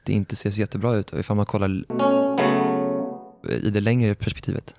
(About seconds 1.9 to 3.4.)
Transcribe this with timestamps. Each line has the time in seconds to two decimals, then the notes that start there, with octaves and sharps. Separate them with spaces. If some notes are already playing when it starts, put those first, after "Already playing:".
Already playing: B2 A3
1.99 C#4
2.38 C#3 F#3 A3 B3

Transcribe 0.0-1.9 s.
det inte ser så jättebra ut ifall man kollar